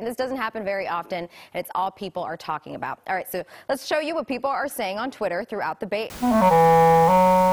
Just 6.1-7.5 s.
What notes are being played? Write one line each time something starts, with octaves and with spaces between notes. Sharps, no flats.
B3
A3
F#3
E3
F#3